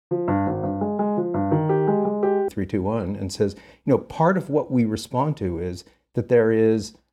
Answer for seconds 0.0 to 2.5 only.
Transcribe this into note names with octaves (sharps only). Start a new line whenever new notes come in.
F3
G2
G#1
G2
G#3
G#3
F3
G2
D#3
G4
G#3
G#3
G4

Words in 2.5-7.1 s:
3,2,1 and says, you know, part of what we respond to is that there is